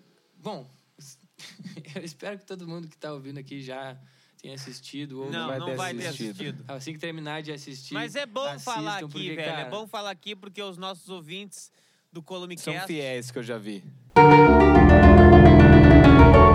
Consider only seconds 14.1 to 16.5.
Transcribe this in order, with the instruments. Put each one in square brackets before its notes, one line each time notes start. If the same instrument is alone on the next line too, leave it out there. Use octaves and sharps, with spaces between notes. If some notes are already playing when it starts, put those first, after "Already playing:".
[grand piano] D3 [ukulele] A#4
[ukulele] A#4
[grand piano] D2
[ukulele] G4
[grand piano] E1 [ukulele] F4
[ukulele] D4
[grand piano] E1 [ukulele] F4
[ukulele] F4
[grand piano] D3 [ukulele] F4
[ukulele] E4
[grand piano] D2 [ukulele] D4
[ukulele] E4
D4
[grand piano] E1 [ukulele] E4
[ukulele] C#4
[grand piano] E1 [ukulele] A#4
[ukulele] A4 C#5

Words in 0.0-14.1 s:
bom, eu espero que todo mundo que está ouvindo aqui já tenha assistido ou Não, vai não ter vai ter assistido. assistido. Assim que terminar de assistir. Mas é bom assistam, falar aqui, porque, velho. cara, É bom falar aqui porque os nossos ouvintes do São Columicast fiéis que eu já vi.